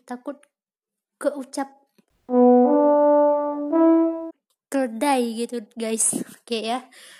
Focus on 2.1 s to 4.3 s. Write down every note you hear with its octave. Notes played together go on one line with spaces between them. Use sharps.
B3
D4
E4